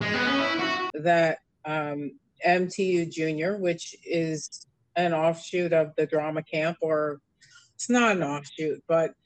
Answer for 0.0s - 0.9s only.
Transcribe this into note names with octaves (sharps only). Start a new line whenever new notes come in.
G#3
B3
C#4
E4
F#4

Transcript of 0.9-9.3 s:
that um, MTU Junior, which is an offshoot of the drama camp, or it's not an offshoot, but